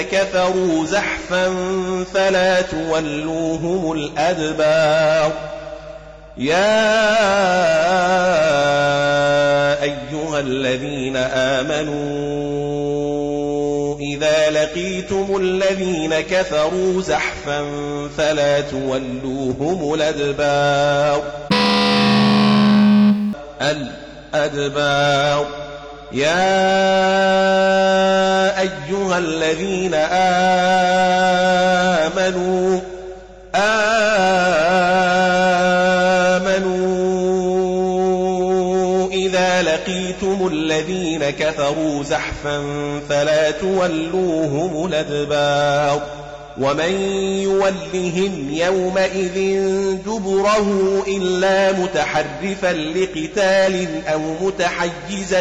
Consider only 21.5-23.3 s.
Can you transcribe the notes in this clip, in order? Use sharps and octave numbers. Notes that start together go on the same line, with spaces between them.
G#3 B4